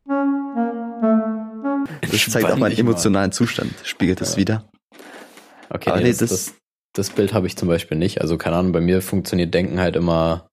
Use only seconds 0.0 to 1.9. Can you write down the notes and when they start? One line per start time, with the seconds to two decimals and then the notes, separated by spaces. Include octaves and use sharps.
0.08 C#4
0.55 A#3
1.02 A3
1.64 C#4